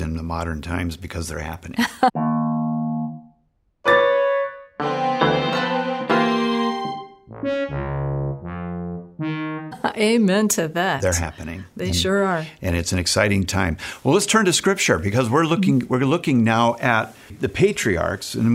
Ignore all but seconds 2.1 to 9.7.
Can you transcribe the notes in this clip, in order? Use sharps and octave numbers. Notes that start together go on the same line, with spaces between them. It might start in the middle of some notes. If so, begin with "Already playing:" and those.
D#2
B4 C#5 D6 A6
D3 F3 B3 C4
D2 E3 C5
B4 F5 A5 E6
E3 A#3 F4 G4 C6
A1
C#4
C#2
F2
D#3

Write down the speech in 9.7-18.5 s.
Amen to that. They're happening. They and, sure are. And it's an exciting time. Well, let's turn to Scripture because we're looking we're looking now at the patriarchs, and